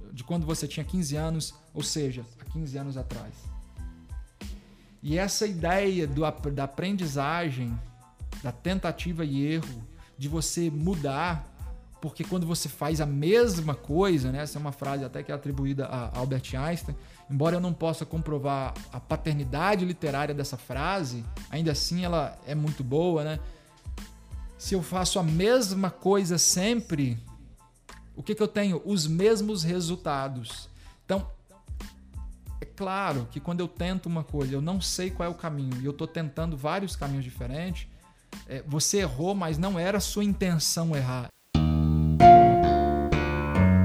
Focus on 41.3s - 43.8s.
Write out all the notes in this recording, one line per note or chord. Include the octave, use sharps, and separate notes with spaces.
D#2
A#1 A#2 C#3 F4 F5
D2
D2 D3
F#2